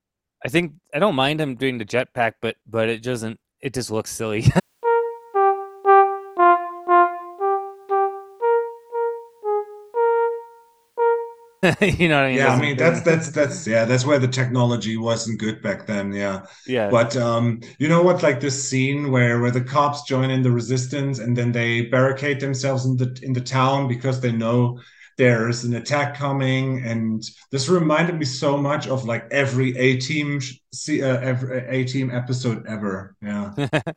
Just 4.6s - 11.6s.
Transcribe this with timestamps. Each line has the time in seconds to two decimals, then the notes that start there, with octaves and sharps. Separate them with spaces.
4.84 A#4
5.35 G4
5.86 G4
6.38 F4
6.88 F4
7.40 G4
7.90 G4
8.42 A#4
8.93 A#4
9.44 G#4
9.96 A#4
10.98 A#4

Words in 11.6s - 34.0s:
you know what I mean? Yeah, I mean that's that's that's yeah, that's where the technology wasn't good back then. Yeah, yeah. But um, you know what? Like this scene where where the cops join in the resistance and then they barricade themselves in the in the town because they know there's an attack coming and this reminded me so much of like every a team see uh, every a team episode ever yeah